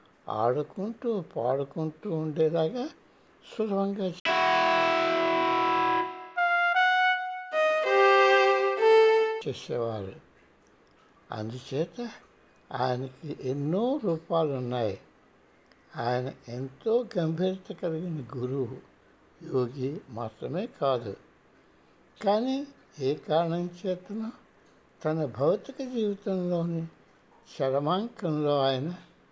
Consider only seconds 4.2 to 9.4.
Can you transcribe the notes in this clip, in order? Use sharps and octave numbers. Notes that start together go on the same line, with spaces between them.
E4 F#4
F5
F#5
D#5
G4 C5
A4